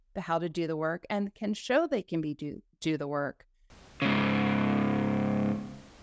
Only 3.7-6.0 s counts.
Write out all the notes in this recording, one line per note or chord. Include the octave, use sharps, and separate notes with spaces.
G#2 C#3